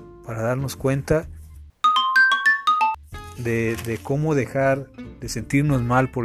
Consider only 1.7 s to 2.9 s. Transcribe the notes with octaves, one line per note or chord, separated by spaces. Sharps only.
D#6
C6
G6
C#6
A6
D#6
A5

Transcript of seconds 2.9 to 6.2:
de, cómo dejar de sentirnos mal por